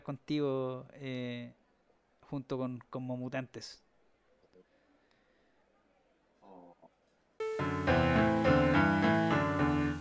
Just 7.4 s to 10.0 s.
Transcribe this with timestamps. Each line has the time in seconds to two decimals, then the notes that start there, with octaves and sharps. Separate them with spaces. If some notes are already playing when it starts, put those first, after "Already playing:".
Already playing: A4
7.59 F#2 D3
7.87 E2 C3 E3 C4
8.16 A2 E3
8.44 E2 D3 C4
8.74 G2 E3
9.02 A2 E3
9.31 F#2 D3 D4
9.59 E2 D3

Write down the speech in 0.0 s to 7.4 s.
contigo eh, junto con como mutantes? Oh,